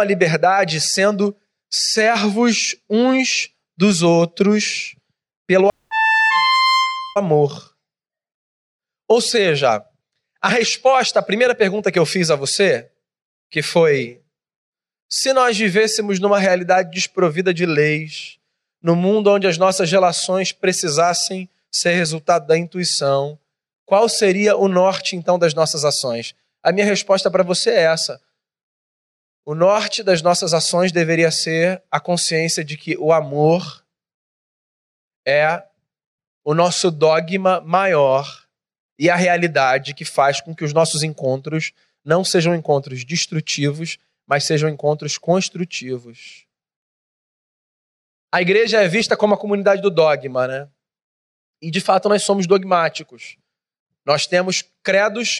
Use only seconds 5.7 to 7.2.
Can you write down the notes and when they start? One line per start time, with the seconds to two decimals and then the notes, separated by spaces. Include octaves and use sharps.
5.93 A5
6.31 C6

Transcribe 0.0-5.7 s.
liberdade sendo servos uns dos outros pelo